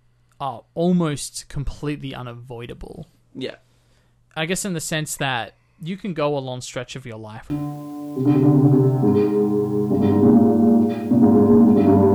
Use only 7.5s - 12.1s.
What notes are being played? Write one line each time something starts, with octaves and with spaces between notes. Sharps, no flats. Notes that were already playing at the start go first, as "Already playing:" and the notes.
Already playing: D3
C3
D3
C3
D3
C3
D3
C3
G#2
G2
G#2
G#2
A#2
G#2
A#2
G#2
G#2
A#2
G#2
G2
G2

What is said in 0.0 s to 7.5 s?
are almost completely unavoidable. Yeah. I guess in the sense that you can go a long stretch of your life